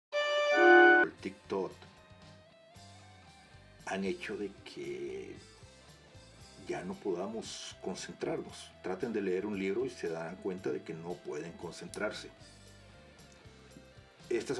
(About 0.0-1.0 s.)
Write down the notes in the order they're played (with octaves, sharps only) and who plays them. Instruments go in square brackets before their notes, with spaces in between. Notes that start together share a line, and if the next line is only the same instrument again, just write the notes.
[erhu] D5
[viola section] D#4 F4 G#4 [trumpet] F#5